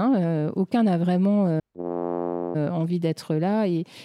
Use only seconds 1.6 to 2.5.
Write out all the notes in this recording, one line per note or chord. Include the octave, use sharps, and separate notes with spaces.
F2